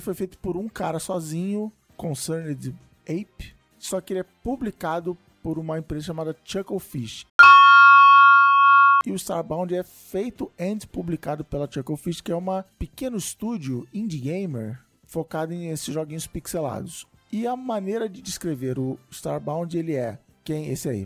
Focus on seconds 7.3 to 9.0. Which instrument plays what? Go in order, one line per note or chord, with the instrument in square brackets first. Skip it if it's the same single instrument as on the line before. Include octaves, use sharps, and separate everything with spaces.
[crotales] C#6 F6